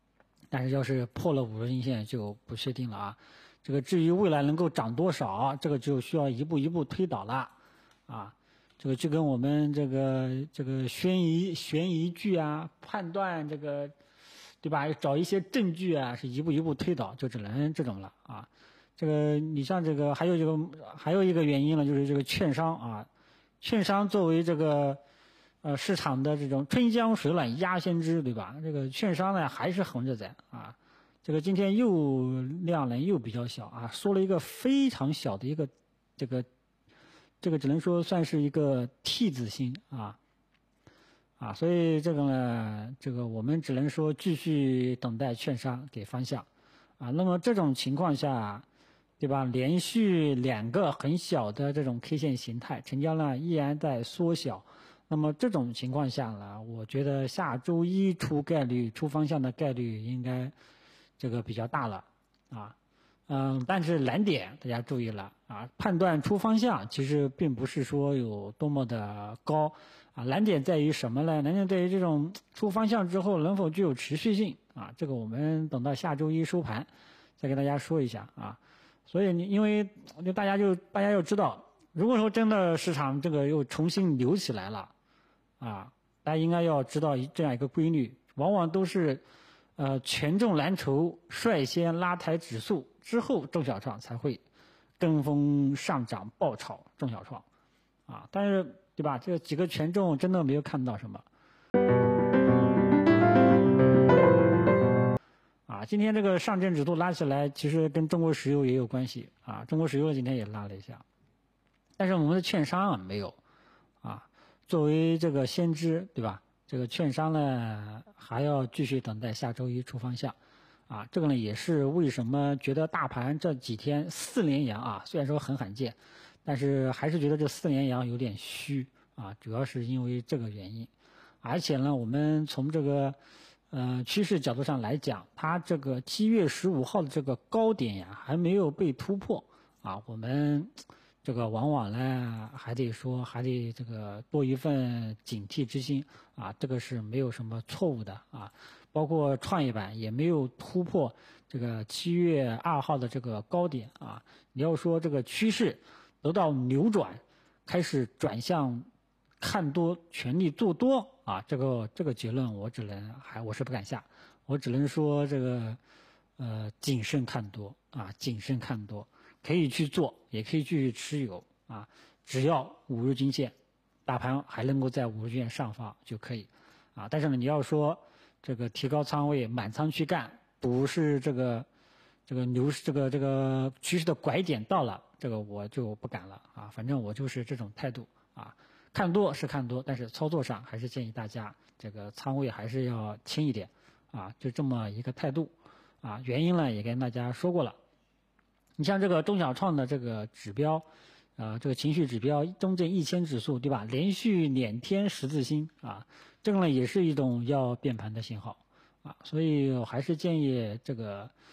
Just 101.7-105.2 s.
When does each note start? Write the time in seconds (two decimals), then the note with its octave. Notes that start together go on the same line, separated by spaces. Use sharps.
101.74 G3 B3
101.88 B2
102.03 B2
102.18 G3
102.33 G3 C4
102.47 B2
102.62 B2
102.77 G3
102.92 G3 D4
103.06 A2 E4
103.20 A2 F4
103.35 G3 C4
103.51 G3
103.65 C3
103.79 C3
103.94 G3
104.09 F3 B4
104.17 C5
104.23 A2 B4
104.38 A2
104.53 F3
104.67 G3 C5
104.81 B2
104.96 B2